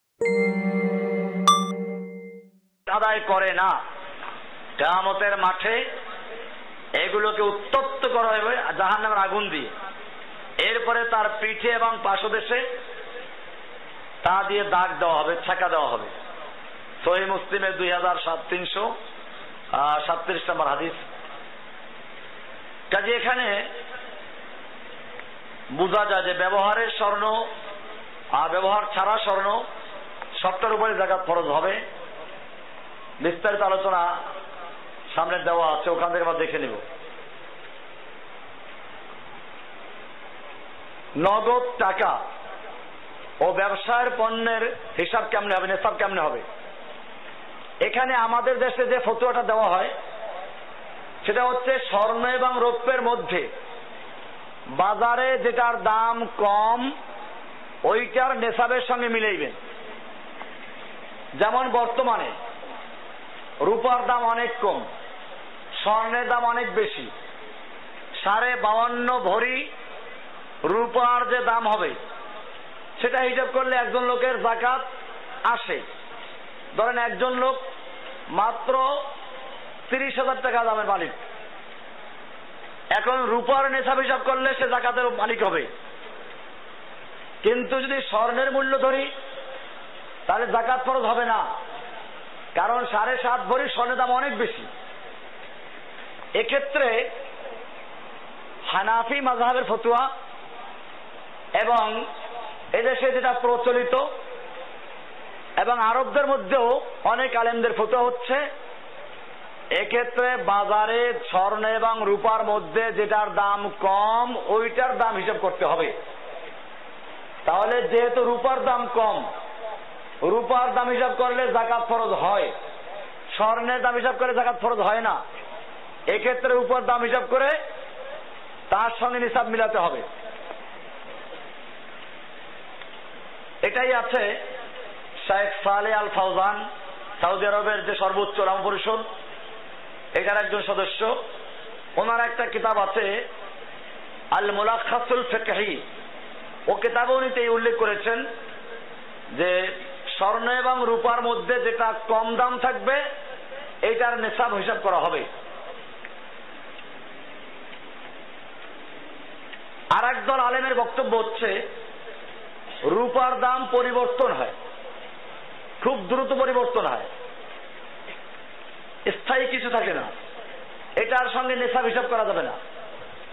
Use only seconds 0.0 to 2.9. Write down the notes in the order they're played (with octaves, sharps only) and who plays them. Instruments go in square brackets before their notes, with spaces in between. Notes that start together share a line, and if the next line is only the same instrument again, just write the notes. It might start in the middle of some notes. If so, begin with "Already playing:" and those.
[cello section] F#3 G3 [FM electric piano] A#4 C7
[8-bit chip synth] D6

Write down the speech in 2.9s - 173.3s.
আদায় করে না, কেয়ামতের মাঠে এগুলোকে উত্তপ্ত করা হবে জাহান্নামের আগুন দিয়ে। এরপরে তার পিঠে এবং পাশদেশে তা দিয়ে দাগ দেওয়া হবে ছাকা দেওয়া হবে। সহি মুসলিমের দুই হাজার সাত, তিনশো সাতত্রিশ নম্বর হাদিস। কাজে এখানে বোঝা যায় যে ব্যবহারের স্বর্ণ আর ব্যবহার ছাড়া স্বর্ণ সবটার উপরে জায়গা ফরজ হবে। বিস্তারিত আলোচনা সামনে দেওয়া আছে, ওখান থেকে আমরা দেখে নিব। নগদ টাকা। ও ব্যবসায়ের পণ্যের হিসাব কেমনে হবে, নেশাব কেমনে হবে? এখানে আমাদের দেশে যে ফতুয়াটা দেওয়া হয়, সেটা হচ্ছে স্বর্ণ এবং রৌপ্যের মধ্যে। বাজারে যেটার দাম কম, ওইটার নেশাবের সঙ্গে মিলাইবেন। যেমন বর্তমানে, রূপার দাম অনেক কম, স্বর্ণের দাম অনেক বেশি। সাড়ে বাউন্ন ভরি রূপার যে দাম হবে, সেটা হিসাব করলে একজন লোকের জাকাত আসে। ধরেন একজন লোক মাত্র তিরিশ হাজার টাকা দামের মালিক। এখন রূপার নেশাব হিসাব করলে সে জাকাতের মালিক হবে। কিন্তু যদি স্বর্ণের মূল্য ধরি, তাহলে জাকাত ফরজ হবে না। কারণ সাড়ে সাত ভরি স্বর্ণের দাম অনেক বেশি। এক্ষেত্রে হানাফি মাঝহাবের ফতুয়া এবং এদেশে যেটা প্রচলিত, এবং আরবদের মধ্যেও অনেক আলেমদের ফতুয়া হচ্ছে, এক্ষেত্রে বাজারে স্বর্ণ এবং রূপার মধ্যে যেটার দাম কম, ওইটার দাম হিসাব করতে হবে। তাহলে যেহেতু রূপার দাম কম, রূপার দাম হিসাব করলে জাকাত ফরজ হয়, স্বর্ণের দাম হিসাব করে জাকাত ফরজ হয় না। এক্ষেত্রে রূপার দাম হিসাব করে তার সঙ্গে নিসাব মিলাতে হবে। এটাই আছে শেখ সালে আল ফাউজান, সৌদি আরবের যে সর্বোচ্চ রাম পরিষদ, এটার একজন সদস্য। ওনার একটা কিতাব আছে, আল মুলাখাসুল ফেকাহি। ও কিতাবে উনি এই উল্লেখ করেছেন যে স্বর্ণ এবং রূপার মধ্যে যেটা কম দাম থাকবে, এইটার নেশাব হিসাব করা হবে। আর একদল আলেমের বক্তব্য হচ্ছে রূপার দাম পরিবর্তন হয়। খুব দ্রুত পরিবর্তন হয়। স্থায়ী কিছু থাকে না। এটার সঙ্গে নেশাব হিসাব করা যাবে না।